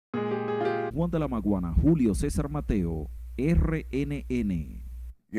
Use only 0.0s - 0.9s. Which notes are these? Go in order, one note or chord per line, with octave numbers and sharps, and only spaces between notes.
A#2 G#3 G#4
G4
G#4
F4
G4